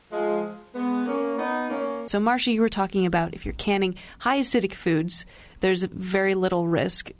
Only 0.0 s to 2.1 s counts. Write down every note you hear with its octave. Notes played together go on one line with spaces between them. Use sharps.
F3 G#3
G#3 B3
A#3 C#4
B3 D#4
A#3 C#4